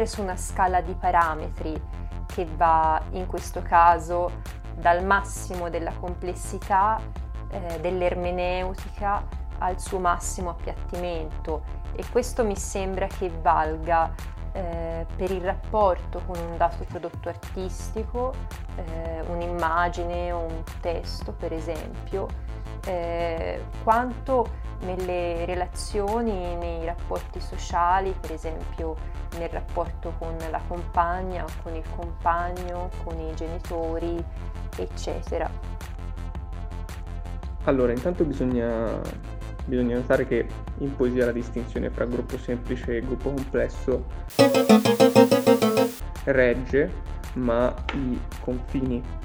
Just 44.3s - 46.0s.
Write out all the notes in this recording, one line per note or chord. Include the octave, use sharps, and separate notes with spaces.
B3 C#4
A#3 C4
A3 B3
G#3 A#3
A#3 C4
A#3 C4
B3 C#4
A#3 C4
A3 B3
A#3 C4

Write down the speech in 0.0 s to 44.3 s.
su una scala di parametri che va in questo caso dal massimo della complessità, eh, dell'ermeneutica al suo massimo appiattimento e questo mi sembra che valga eh, per il rapporto con un dato prodotto artistico, eh, un'immagine o un testo per esempio, eh, quanto nelle relazioni, nei rapporti sociali, per esempio nel rapporto con la compagna, con il compagno, con i genitori, eccetera. Allora, intanto bisogna bisogna notare che in poesia la distinzione fra gruppo semplice e gruppo complesso